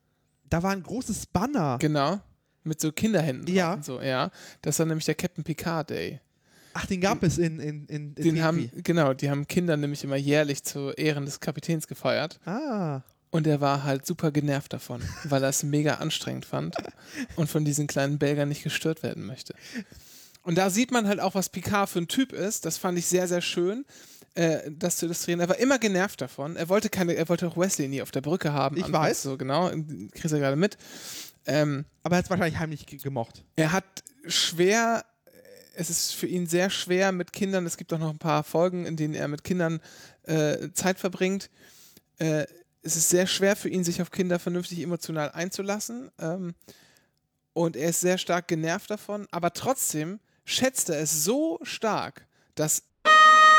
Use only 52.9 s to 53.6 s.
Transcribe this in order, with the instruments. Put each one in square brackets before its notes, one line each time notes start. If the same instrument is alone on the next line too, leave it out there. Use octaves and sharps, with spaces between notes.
[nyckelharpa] D#5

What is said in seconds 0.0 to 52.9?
Da war ein großes Banner. Genau. Mit so Kinderhänden. Ja. so, ja. Das war nämlich der Captain Picard Day. Ach, den gab es in, in, in, in Den Levi. haben, genau, die haben Kinder nämlich immer jährlich zu Ehren des Kapitäns gefeiert. Ah. Und er war halt super genervt davon, weil er es mega anstrengend fand und von diesen kleinen Belgern nicht gestört werden möchte. Und da sieht man halt auch, was Picard für ein Typ ist. Das fand ich sehr, sehr schön, äh, das zu illustrieren. Er war immer genervt davon. Er wollte keine, er wollte auch Wesley nie auf der Brücke haben. Ich anfangs weiß. So genau, kriegst du gerade mit. Ähm, Aber er hat es wahrscheinlich heimlich ge- gemocht. er hat schwer, es ist für ihn sehr schwer mit Kindern, es gibt auch noch ein paar Folgen, in denen er mit Kindern äh, Zeit verbringt. Äh, es ist sehr schwer für ihn, sich auf Kinder vernünftig emotional einzulassen. Ähm, und er ist sehr stark genervt davon, aber trotzdem schätzt er es so stark, dass